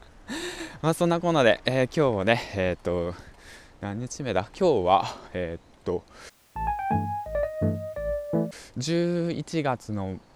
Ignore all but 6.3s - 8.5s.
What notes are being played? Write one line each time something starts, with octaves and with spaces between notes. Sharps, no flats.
A1 A5
G#5
G5
G2 E3 A3 G#5
A1 D#5
D5
D#5
G2 E3 A3
A1 D5
E3 A3